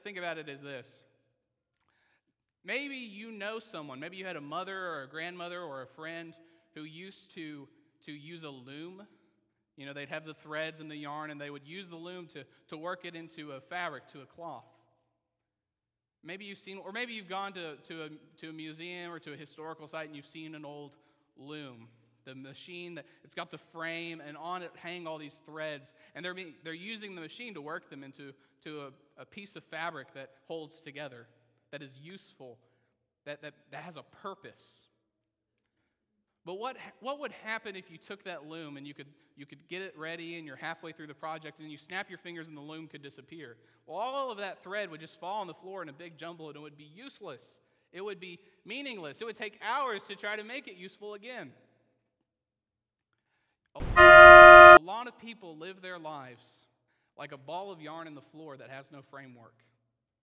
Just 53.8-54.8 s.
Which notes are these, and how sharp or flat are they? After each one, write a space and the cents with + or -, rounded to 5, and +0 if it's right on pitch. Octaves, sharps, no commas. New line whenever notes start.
F4 +15 D#5 +0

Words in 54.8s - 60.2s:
lot of people live their lives like a ball of yarn in the floor that has no framework.